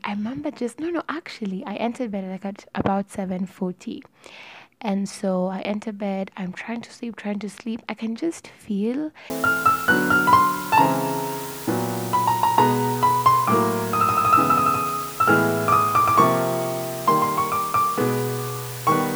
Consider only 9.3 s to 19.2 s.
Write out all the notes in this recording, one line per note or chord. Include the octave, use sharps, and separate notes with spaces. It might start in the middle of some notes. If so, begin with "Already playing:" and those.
Already playing: E3 A3 C4
F6
E6
D3 F#3 B3 F#6
F6
B5
C6
A5
C#3 E3 G#3 C4 A#5
A#2 F#3 B3
B5
A#5
A#5
B2 G#3 B3 A#5
B5
C6
A2 F#3 A#3 D6
D#6
E6
D#6
E6
D#6
E6
C#3 E3 G#3 B3 D#6
E6
D#6
E6
D#6
E6
A2 E3 G#3 B3 F6
D6
D#6
D6
D6
C3 F3 A#3 C#6
D#3 G3 A#3 C6
C6
C#6
D6
D6
B2 G#3 B3
D#3 G3 B3 C#6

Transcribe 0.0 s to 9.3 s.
I remember just no, no, actually, I entered bed like at about seven forty and so I enter bed, I'm trying to sleep, trying to sleep. I can just feel